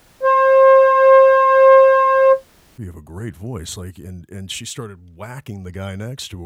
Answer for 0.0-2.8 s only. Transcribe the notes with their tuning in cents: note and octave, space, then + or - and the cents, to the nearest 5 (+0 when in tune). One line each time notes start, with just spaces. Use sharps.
C5 +30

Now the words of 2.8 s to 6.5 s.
You have a great voice." Like, and and she started whacking the guy next to